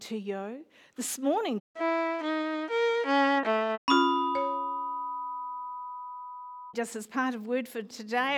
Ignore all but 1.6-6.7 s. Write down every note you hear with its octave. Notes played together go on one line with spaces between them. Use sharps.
E4
D#4
A#4
C#4
A3
C#4 F4 B5 D#6
C#5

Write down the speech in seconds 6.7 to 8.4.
just as part of Word for Today,